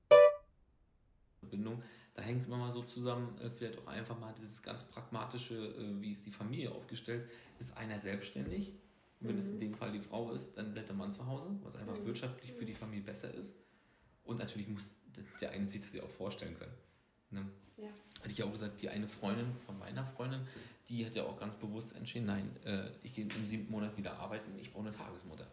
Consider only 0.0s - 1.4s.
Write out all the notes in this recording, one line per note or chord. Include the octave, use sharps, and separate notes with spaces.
B4 D5